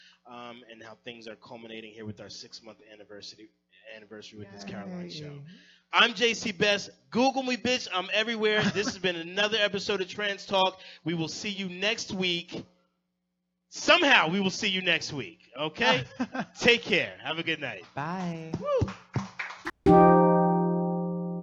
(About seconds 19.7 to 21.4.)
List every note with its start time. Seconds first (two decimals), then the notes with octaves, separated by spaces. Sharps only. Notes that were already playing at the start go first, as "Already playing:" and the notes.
19.86 F3 D#4 G4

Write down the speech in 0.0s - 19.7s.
um, and how things are culminating here with our six month anniversary anniversary with this Caroline show. I'm JC Best. Google me, bitch. I'm everywhere. This has been another episode of Trans Talk. We will see you next week. Somehow we will see you next week. Okay? Take care. Have a good night. Bye. Woo.